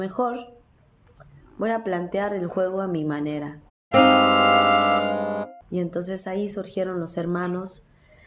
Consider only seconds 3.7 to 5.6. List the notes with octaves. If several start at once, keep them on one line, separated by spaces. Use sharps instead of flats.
G2 G#3 C4 D#4 G4 F5 E6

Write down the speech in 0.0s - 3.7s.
Mejor voy a plantear el juego a mi manera.